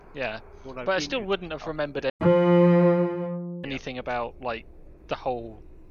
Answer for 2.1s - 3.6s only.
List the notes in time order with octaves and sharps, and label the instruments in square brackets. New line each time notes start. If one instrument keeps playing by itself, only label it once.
[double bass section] F3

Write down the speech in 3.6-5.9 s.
anything about like the whole